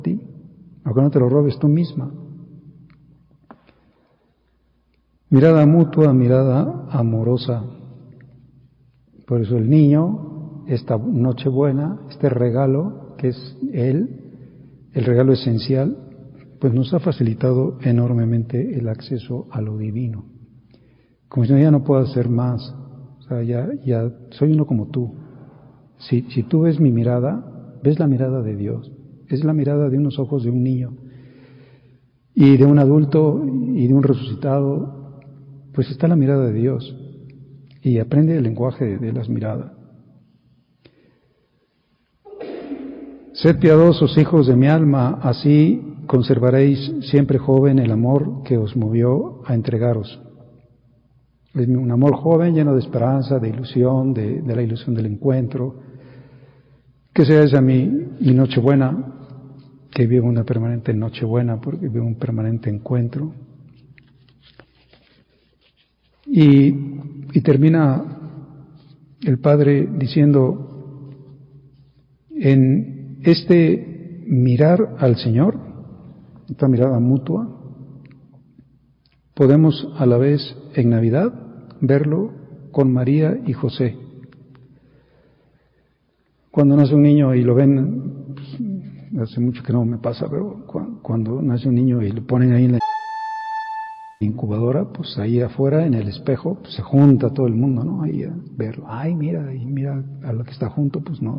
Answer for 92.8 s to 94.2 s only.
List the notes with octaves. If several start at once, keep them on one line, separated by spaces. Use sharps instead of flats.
A5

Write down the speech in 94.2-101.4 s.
incubadora, pues ahí afuera en el espejo pues se junta todo el mundo, ¿no? Ahí a verlo. Ay, mira, y mira a lo que está junto, pues no,